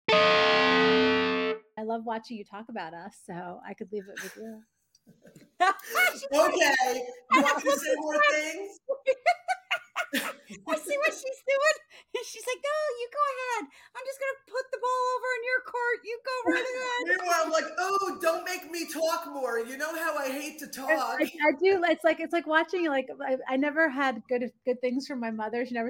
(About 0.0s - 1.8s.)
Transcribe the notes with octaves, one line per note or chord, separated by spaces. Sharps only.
A4 D#5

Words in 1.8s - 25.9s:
I love watching you talk about us. So I could leave it with you. okay, you want to say more things? I see what she's doing. And she's like, no, you go ahead. I'm just going to put the ball over in your court. You go right ahead. Meanwhile, I'm like, oh, don't make me talk more. You know how I hate to talk. I, I do. It's like, it's like watching, like, I, I never had good, good things from my mother. She never